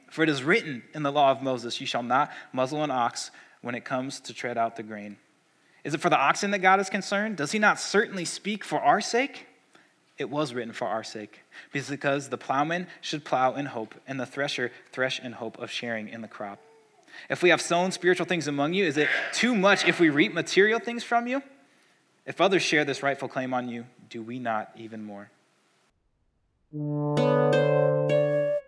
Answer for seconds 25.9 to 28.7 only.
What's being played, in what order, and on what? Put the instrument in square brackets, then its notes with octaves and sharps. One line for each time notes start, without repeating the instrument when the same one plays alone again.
[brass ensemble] D3
[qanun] B3 [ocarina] C#5
[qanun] C5
[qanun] C#5 [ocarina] D5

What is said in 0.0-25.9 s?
For it is written in the law of Moses, You shall not muzzle an ox when it comes to tread out the grain. Is it for the oxen that God is concerned? Does he not certainly speak for our sake? It was written for our sake, because the plowman should plow in hope, and the thresher thresh in hope of sharing in the crop. If we have sown spiritual things among you, is it too much if we reap material things from you? If others share this rightful claim on you, do we not even more?